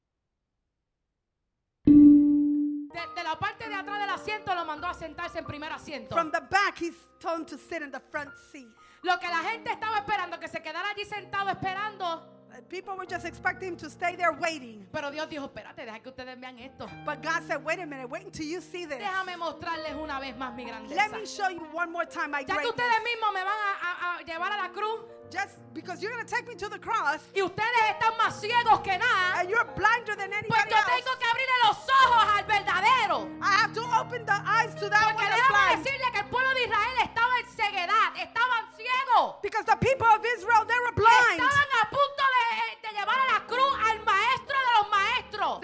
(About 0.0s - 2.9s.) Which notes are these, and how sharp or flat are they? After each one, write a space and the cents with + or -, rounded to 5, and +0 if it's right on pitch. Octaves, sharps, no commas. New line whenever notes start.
D4 -10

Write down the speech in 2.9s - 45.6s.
De, de la parte de atrás del asiento lo mandó a sentarse en primer asiento. From the back, he's told to sit in the front seat. Lo que la gente estaba esperando, que se quedara allí sentado esperando. Uh, People were just expecting him to stay there waiting. Pero Dios dijo, espérate, deja que ustedes vean esto. But God said, wait a minute, wait until you see this. Déjame mostrarles una vez más mi Let grandeza. me show you one more time my Ya que greatness. ustedes mismos me van a, a- a llevar a la cruz Just because you're going to take me to the cross y ustedes están más ciegos que nada, and you're blinder than pues anybody yo else, que abrirle los ojos al verdadero. I have to open the eyes to that Porque one that's blind. decirle que el pueblo de Israel estaba en ceguedad, estaban ciegos. Because the people of Israel, they were blind. Estaban a punto de, eh, de llevar a la cruz al maestro de los maestros.